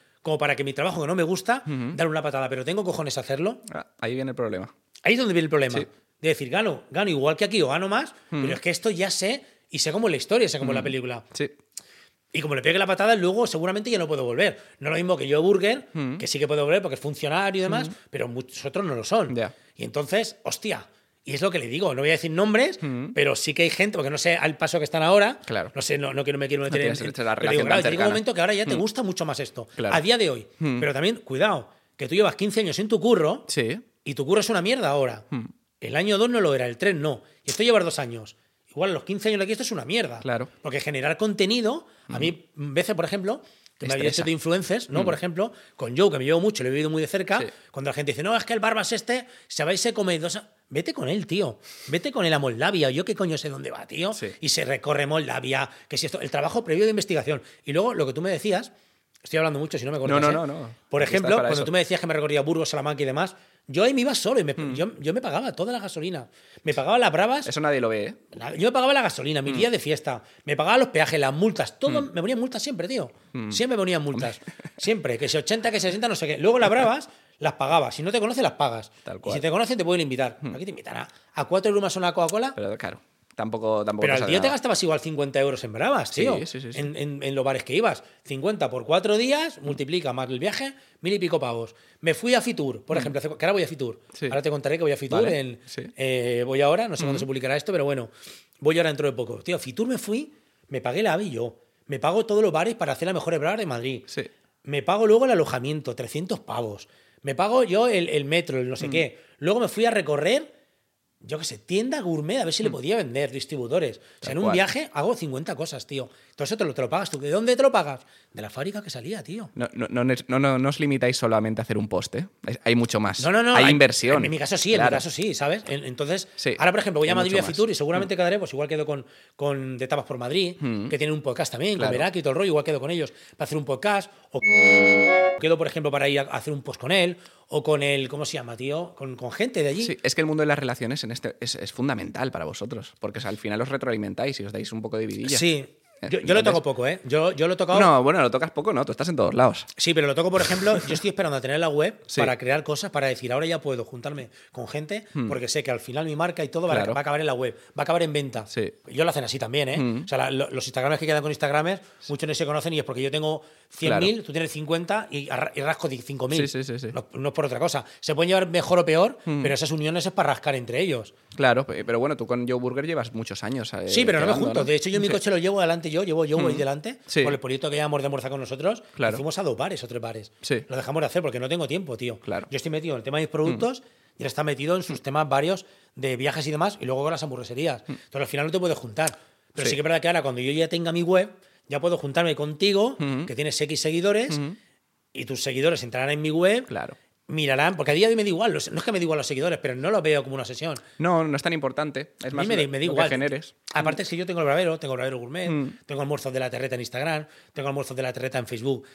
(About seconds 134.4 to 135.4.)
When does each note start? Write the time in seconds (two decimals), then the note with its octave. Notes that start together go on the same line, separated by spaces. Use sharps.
134.43 G2 G#3 C#7
135.06 F#4 C#5 F5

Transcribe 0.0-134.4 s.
como para que mi trabajo que no me gusta, darle una patada, pero tengo cojones a hacerlo. Ah, ahí viene el problema. Ahí es donde viene el problema. Sí. De decir, gano, gano igual que aquí o gano más, pero es que esto ya sé y sé cómo es la historia, sé cómo es la película. Sí. Y como le pegue la patada, luego seguramente ya no puedo volver. No lo mismo que yo, Burger, que sí que puedo volver porque es funcionario y demás, pero muchos otros no lo son. Ya. Y entonces, hostia, Y es lo que le digo, no voy a decir nombres, pero sí que hay gente, porque no sé al paso que están ahora, Claro. no sé, no, no quiero me quiero meter tienes en, hecho la relación digo, claro, llega un momento que ahora ya te gusta mucho más esto, Claro. a día de hoy. Pero también, cuidado, que tú llevas 15 años en tu curro Sí. y tu curro es una mierda ahora. El año 2 no lo era, el 3 no. Y esto llevar dos años. Igual a los 15 años de aquí esto es una mierda. Claro. Porque generar contenido, a mí, veces, por ejemplo, que me había hecho de influencers, ¿no? Por ejemplo, con Joe, que me llevo mucho, lo he vivido muy de cerca, Sí. cuando la gente dice, no, es que el Barbas este, se va y se come dos... Vete con él, tío. Vete con él a Moldavia. Yo qué coño sé dónde va, tío. Sí. Y se recorre Moldavia, que si esto... El trabajo previo de investigación. Y luego, lo que tú me decías, estoy hablando mucho, si no me cortas, no, ¿eh? no, no. Por Aquí ejemplo, cuando eso. tú me decías que me recorría Burgos, Salamanca y demás, yo ahí me iba solo y me- Mm. yo, yo me pagaba toda la gasolina. Me pagaba las bravas, Eso nadie lo ve, ¿eh? yo me pagaba la gasolina, Mm. mis días de fiesta, me pagaba los peajes, las multas, todo, me ponían multas siempre, tío. Siempre me ponían multas. Siempre, que si 80, que 60, no sé qué. Luego las bravas las pagabas. Si no te conocen, las pagas. Tal Y cual. Mm. si te conocen, te pueden invitar. Aquí te invitan a, cuatro euros una Coca-Cola. Pero claro, tampoco, tampoco Pero al día te gastabas igual 50 euros en bravas, Sí, tío. sí, sí, sí. En, en- en los bares que ibas. 50 por cuatro días, multiplica más el viaje, mil y pico pavos. Me fui a Fitur, por ejemplo, hace- que ahora voy a Fitur. Mm. Sí. Ahora te contaré que voy a Fitur. Vale, en- sí. eh, voy ahora, no sé cuándo se publicará esto, pero bueno, voy ahora dentro de poco. Tío, a Fitur me fui, me pagué la AVI yo. Me pago todos los bares para hacer las mejores bravas de Madrid. Sí. Me pago luego el alojamiento, 300 pavos. Me pago yo el, el metro, el no Mm. sé qué. Luego me fui a recorrer, yo qué sé, tienda gourmet, a ver si le Mm. podía vender, distribuidores. O sea, Tal en un cual. viaje hago 50 cosas, tío. Todo eso te lo, te lo pagas tú. ¿De dónde te lo pagas? De la fábrica que salía, tío. No, no, no, no, no- no os limitáis solamente a hacer un post, ¿eh? Hay- mucho más. No, no, no. Hay, inversión. En, mi caso sí, en mi caso sí, ¿sabes? En- Entonces, Sí, ahora, por ejemplo, voy a Madrid a. Fitur y seguramente quedaré, pues igual quedo con, con De Tapas por Madrid, que tienen un podcast también, Mm. Claro. con Meraki y todo el rollo, igual quedo con ellos para hacer un podcast, o